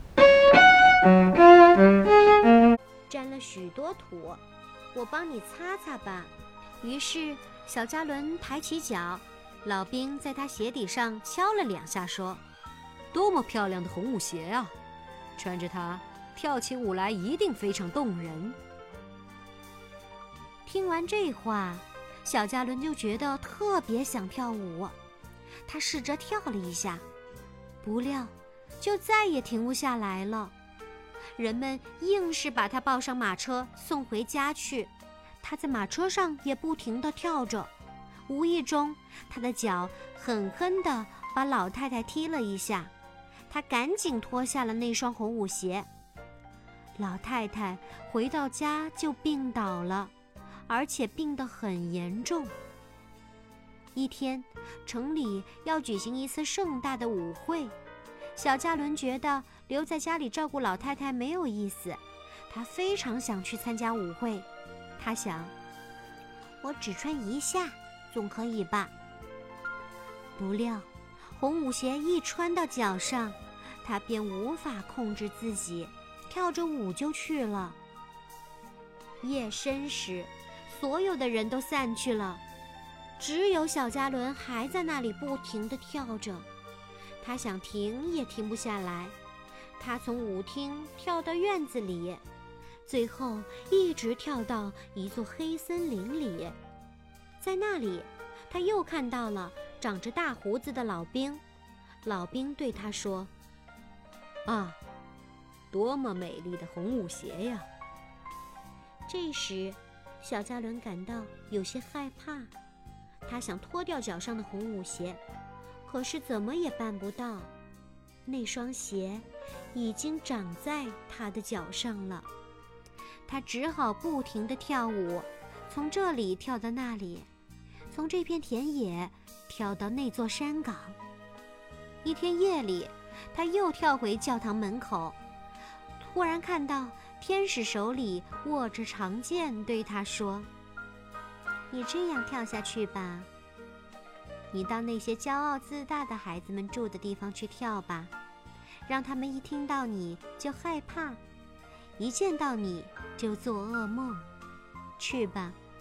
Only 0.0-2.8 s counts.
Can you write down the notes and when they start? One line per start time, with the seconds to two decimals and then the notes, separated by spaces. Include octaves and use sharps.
0.17 C#5
0.54 F#5
1.03 F#3
1.36 F4
1.79 G3
2.08 G#4
2.43 A#3